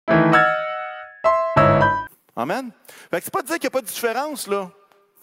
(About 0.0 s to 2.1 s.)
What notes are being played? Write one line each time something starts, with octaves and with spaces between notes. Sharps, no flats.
D#3 E3 A3 E4
D#5 F#5 E6 F6 G#6 A6
E5 C6
G1 G#2 E4 C#5 D#5 E6
B5 G6